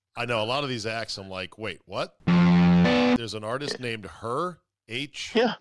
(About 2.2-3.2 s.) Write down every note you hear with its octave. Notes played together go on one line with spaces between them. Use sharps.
F2
B3 D5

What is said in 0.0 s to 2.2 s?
I know a lot of these acts. I'm like, wait, what?